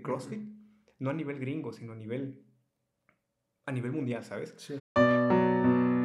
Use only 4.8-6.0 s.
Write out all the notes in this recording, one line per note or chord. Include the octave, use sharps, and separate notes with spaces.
B2 D5
F#3
B2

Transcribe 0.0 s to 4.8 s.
CrossFit, no a nivel gringo, sino a nivel, a nivel mundial, ¿sabes?